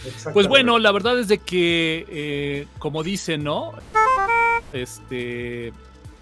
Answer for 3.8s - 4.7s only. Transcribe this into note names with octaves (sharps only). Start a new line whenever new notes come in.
A4
C5
G4
A#4